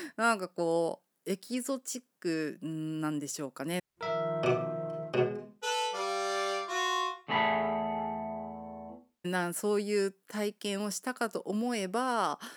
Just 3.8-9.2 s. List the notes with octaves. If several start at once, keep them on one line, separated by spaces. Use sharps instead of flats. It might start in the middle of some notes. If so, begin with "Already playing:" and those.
D#3 F3 A#4 E5
B2 D6
B2 G#3
A4 B4
G3 D5 F5
F4 F#4
E2 A3 G#4 A4 A#5 B5